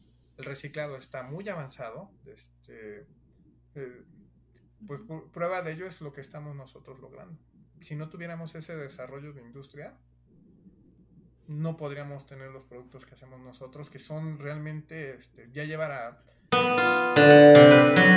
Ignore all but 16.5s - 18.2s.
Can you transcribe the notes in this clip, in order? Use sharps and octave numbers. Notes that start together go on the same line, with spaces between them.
B3
F4
D3
F#5
C3
B4
F#3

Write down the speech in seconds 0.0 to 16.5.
El reciclado está muy avanzado. Este, eh, pues prueba de ello es lo que estamos nosotros logrando. Si no tuviéramos ese desarrollo de industria, no podríamos tener los productos que hacemos nosotros, que son realmente, este, ya llevar a,